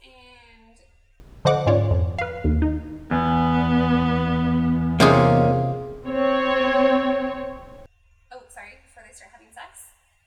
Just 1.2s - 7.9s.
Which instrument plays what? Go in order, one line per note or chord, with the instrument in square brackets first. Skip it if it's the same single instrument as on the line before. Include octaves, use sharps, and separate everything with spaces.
[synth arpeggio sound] D3 F3 C5 D#5 F#5 D6
G#2 C#4 F4 C#5 D5
F2
B4 F5
D#2
D#4
[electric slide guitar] E2 [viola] B3
[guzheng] C3 F4 G#4 [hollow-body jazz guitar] A#3 C#4 D#4
[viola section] C4 C#5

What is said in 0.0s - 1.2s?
And,